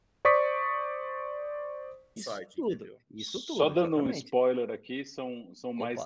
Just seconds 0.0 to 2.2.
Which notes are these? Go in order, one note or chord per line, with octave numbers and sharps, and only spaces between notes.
C5 D5 C#6 D#6 B6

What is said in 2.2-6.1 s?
site. Tudo, entendeu? Isso tudo. Só dando exatamente. um spoiler aqui, são, são mais